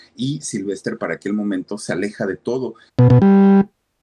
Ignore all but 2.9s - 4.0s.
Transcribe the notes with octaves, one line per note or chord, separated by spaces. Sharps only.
B2
B2
G3